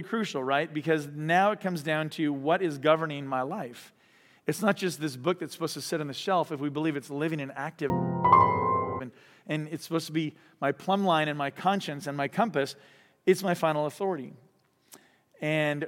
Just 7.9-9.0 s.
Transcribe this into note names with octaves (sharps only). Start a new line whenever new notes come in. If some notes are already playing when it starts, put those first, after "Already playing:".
Already playing: C3 F3 G#3 B3 A#5
B5
C6
B5